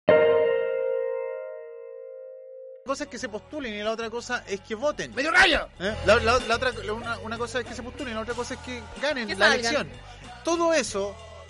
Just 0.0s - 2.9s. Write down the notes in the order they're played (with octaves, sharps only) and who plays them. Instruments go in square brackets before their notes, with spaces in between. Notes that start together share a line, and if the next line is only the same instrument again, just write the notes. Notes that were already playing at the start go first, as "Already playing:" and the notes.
[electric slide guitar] A#4 C5 D#5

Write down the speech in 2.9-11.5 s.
cosa es que se postulen y la otra cosa es que voten. ¡Medio raya! ¿Eh? La, la- la otra, la- una, una cosa es que se postulen y la otra cosa es que ganen Que la elección. Todo eso,